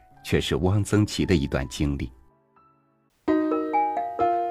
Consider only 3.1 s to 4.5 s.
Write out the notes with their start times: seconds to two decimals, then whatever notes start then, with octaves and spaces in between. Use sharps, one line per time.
3.28 D#4 F#4
3.51 A#4
3.73 G#5
3.97 F5
4.19 F4 A#4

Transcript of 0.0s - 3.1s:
却是汪曾祺的一段经历。